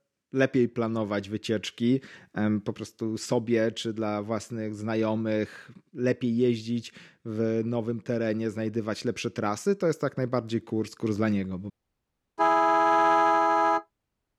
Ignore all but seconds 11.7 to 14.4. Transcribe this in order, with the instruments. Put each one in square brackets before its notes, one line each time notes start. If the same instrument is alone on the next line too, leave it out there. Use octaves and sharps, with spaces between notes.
[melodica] E4 G#4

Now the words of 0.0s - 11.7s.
lepiej planować wycieczki po prostu sobie czy dla własnych znajomych, lepiej jeździć w nowym terenie znajdywać lepsze trasy, to jest tak najbardziej kurs, kurs dla niego, bo